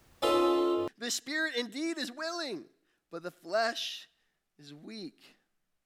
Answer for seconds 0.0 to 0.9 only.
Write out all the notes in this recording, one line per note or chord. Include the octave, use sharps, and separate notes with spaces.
C#4 D#4 F4 A4 B4 C6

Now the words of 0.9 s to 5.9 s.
The spirit indeed is willing, but the flesh is weak.